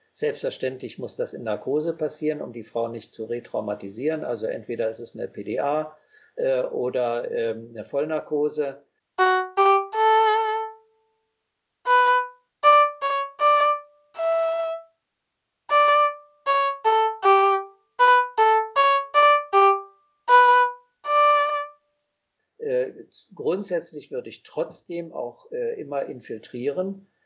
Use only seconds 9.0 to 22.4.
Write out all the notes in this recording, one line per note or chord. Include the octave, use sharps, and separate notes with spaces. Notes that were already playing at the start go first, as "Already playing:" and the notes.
F#4
G4
A4
B4
D5
C#5
D5
E5
D5
C#5
A4
G4
B4
A4
C#5
D5
G4
B4
D5